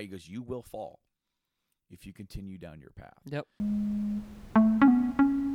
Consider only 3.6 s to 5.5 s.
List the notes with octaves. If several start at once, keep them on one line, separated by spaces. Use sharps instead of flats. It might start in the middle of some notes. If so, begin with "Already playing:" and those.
Already playing: G#3
A3
C#4
B3
C#4